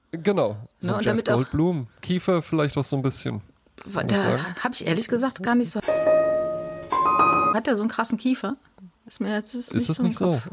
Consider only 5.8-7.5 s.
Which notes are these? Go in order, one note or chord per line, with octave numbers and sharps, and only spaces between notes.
D#5
D#5
C6
D#6
D#6
D#6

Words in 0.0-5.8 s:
Genau. So Ne, und Jeff damit Goldblum, Kiefer vielleicht auch so ein bisschen. Da habe ich ehrlich gesagt gar nicht so.